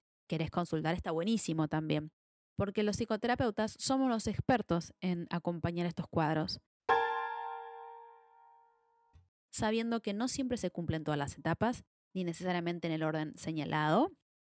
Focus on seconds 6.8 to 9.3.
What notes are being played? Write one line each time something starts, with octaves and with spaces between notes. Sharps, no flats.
A#4 G5 A5 C6 G#6 A6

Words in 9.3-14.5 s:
sabiendo que no siempre se cumplen todas las etapas, ni necesariamente en el orden señalado,